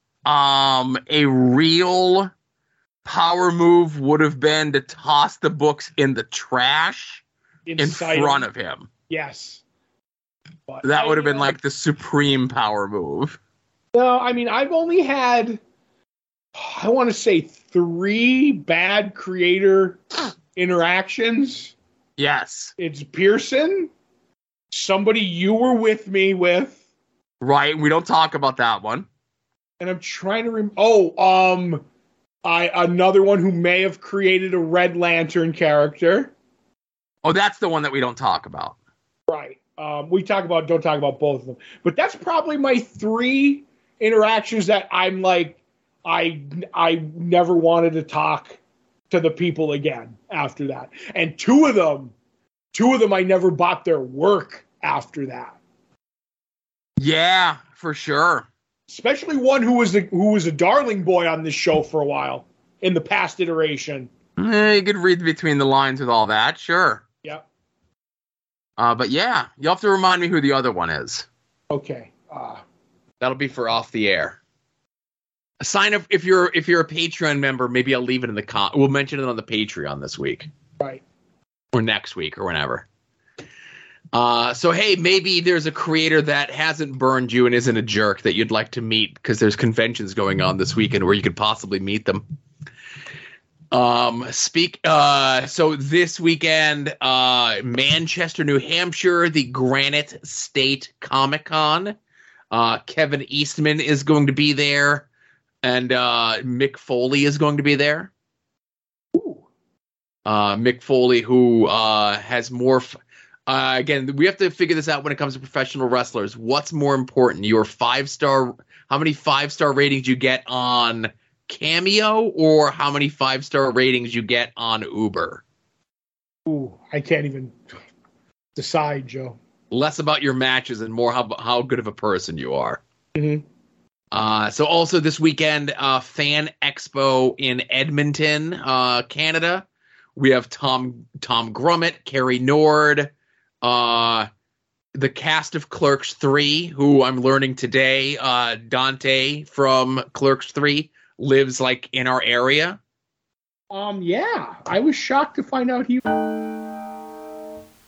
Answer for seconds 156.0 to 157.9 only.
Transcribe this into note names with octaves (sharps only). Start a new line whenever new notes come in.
A3 D#4 G5 F#6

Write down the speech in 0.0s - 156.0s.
um, a real power move would have been to toss the books in the trash in front of him. yes. But That would have been like the supreme power move. No, I mean I've only had I want to say three bad creator interactions. Yes. It's Pearson, somebody you were with me with, Right. We don't talk about that one. and I'm trying to rem- oh um I another one who may have created a Red Lantern character. Oh, that's the one that we don't talk about. Right. Um, we talk about don't talk about both of them, but that's probably my three interactions that I'm like I I never wanted to talk to the people again after that, and two of them, two of them I never bought their work after that. Yeah, for sure. Especially one who was a, who was a darling boy on this show for a while in the past iteration. Eh, you could read between the lines with all that, sure. Yep. Uh, but yeah, you'll have to remind me who the other one is. Okay. Uh, That'll be for off the air. A Sign up if you're if you're a Patreon member. Maybe I'll leave it in the con. We'll mention it on the Patreon this week right. or next week or whenever. Uh, so hey, maybe there's a creator that hasn't burned you and isn't a jerk that you'd like to meet because there's conventions going on this weekend where you could possibly meet them. Um, speak. Uh, so this weekend, uh, Manchester, New Hampshire, the Granite State Comic Con. Uh, Kevin Eastman is going to be there, and uh, Mick Foley is going to be there. Ooh. Uh, Mick Foley, who uh, has more. F- uh, again, we have to figure this out when it comes to professional wrestlers. What's more important, your five star? How many five star ratings you get on Cameo, or how many five star ratings you get on Uber? Ooh. I can't even decide, Joe. Less about your matches and more how how good of a person you are. Mhm. Uh, so also this weekend, uh, Fan Expo in Edmonton, uh, Canada. We have Tom Tom Grummett, Cary Nord, uh, the cast of Clerks Three, who I'm learning today. Uh, Dante from Clerks Three lives like in our area. Um, yeah, I was shocked to find out he